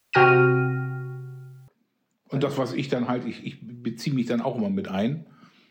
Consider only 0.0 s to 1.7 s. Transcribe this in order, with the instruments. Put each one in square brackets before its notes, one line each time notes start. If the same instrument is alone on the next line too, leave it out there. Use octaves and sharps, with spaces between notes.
[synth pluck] C3 F#4 G5 F6 A#6 D#7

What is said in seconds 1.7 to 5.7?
Und das, was ich dann halt, ich, ich beziehe mich dann auch immer mit ein,